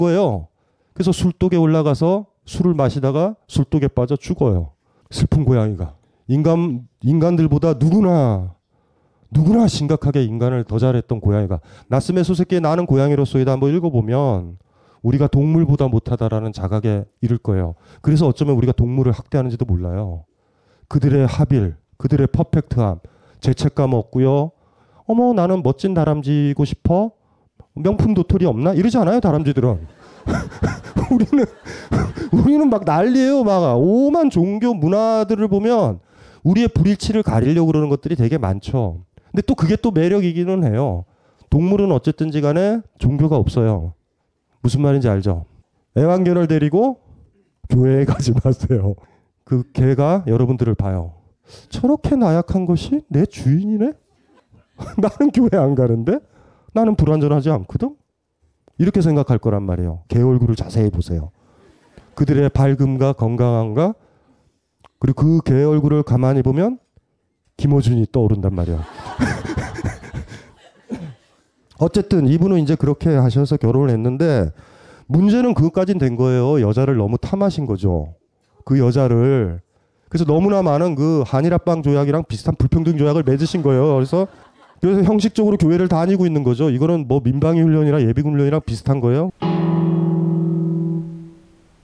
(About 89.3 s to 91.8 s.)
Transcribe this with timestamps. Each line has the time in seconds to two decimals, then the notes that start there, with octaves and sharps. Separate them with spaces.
89.42 E3 F#3 G#4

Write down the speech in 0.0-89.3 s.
거예요. 그래서 술독에 올라가서 술을 마시다가 술독에 빠져 죽어요. 슬픈 고양이가. 인간, 인간들보다 누구나, 누구나 심각하게 인간을 더 잘했던 고양이가. 나스메 소새끼의 나는 고양이로서이다 한번 읽어보면 우리가 동물보다 못하다라는 자각에 이를 거예요. 그래서 어쩌면 우리가 동물을 학대하는지도 몰라요. 그들의 합일, 그들의 퍼펙트함, 죄책감 없고요. 어머 나는 멋진 다람쥐고 싶어. 명품 도토리 없나? 이러지 않아요 다람쥐들은. 우리는 우리는 막 난리예요. 막 오만 종교 문화들을 보면 우리의 불일치를 가리려고 그러는 것들이 되게 많죠. 근데 또 그게 또 매력이기는 해요. 동물은 어쨌든지 간에 종교가 없어요. 무슨 말인지 알죠? 애완견을 데리고 교회에 가지 마세요. 그 개가 여러분들을 봐요. 저렇게 나약한 것이 내 주인이네? 나는 교회 안 가는데? 나는 불완전하지 않거든? 이렇게 생각할 거란 말이에요. 개 얼굴을 자세히 보세요. 그들의 밝음과 건강함과 그리고 그개 얼굴을 가만히 보면 김호준이 떠오른단 말이야. 어쨌든 이분은 이제 그렇게 하셔서 결혼을 했는데 문제는 그것까진 된 거예요. 여자를 너무 탐하신 거죠. 그 여자를. 그래서 너무나 많은 그 한일 합방 조약이랑 비슷한 불평등 조약을 맺으신 거예요. 그래서 그래서 형식적으로 교회를 다니고 있는 거죠. 이거는 뭐 민방위 훈련이나 예비군 훈련이랑 비슷한 거예요.